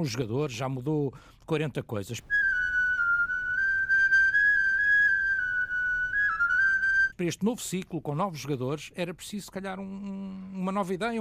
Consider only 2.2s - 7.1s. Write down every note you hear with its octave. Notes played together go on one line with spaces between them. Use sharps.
G#6
G6
F#6
F6
F#6
G6
G6
G6
G#6
G6
G#6
G6
F#6
F#6
G#6
E6
F6
F#6
G6
G6